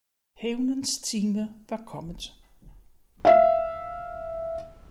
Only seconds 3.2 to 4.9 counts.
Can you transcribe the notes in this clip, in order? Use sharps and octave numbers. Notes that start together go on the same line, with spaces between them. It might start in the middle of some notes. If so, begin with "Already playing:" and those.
E5 F5